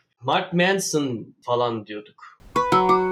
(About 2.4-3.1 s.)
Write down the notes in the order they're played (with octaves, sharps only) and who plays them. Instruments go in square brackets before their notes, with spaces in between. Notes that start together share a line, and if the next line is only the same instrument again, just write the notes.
[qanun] B4 [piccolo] C#6
[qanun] F#3 [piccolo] E6
[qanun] F#4 [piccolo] D6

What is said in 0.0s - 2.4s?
Mark Manson falan diyorduk.